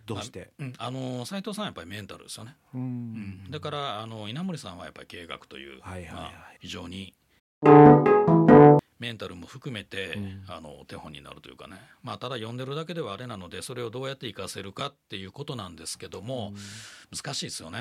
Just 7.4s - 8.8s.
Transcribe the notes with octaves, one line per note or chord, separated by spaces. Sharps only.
D3 G#4
B3
G#4
E3
D3 B3